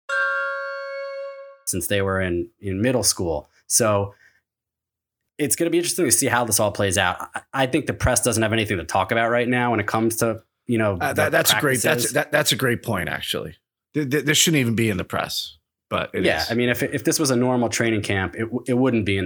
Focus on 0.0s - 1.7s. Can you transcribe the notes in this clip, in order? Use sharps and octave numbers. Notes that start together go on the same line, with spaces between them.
C#5 F6 G6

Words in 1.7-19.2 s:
since they were in, in middle school. So it's going to be interesting to see how this all plays out. I- think the press doesn't have anything to talk about right now when it comes to, you know, Uh, that, that's a great. That's that, that's a great point. Actually, Th- th- this shouldn't even be in the press, but it yeah, is. I mean, if if this was a normal training camp, it it wouldn't be in